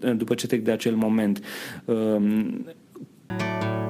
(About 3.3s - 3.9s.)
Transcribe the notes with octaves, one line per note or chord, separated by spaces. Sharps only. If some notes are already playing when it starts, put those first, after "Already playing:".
Already playing: A2 F#3
A3 D5
A2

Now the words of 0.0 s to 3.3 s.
după ce trec de acel moment, um,